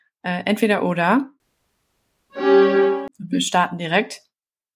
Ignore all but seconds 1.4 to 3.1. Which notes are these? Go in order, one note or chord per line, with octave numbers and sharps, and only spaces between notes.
G3 C#4 G4 C#5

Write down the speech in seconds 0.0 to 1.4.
Äh, entweder oder.